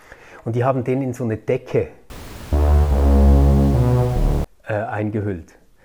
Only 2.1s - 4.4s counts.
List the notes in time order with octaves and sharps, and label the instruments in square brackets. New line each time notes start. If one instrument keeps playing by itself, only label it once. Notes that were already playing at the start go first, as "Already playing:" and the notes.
[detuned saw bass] D2
C#2
B2
D1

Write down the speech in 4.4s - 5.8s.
äh, eingehüllt.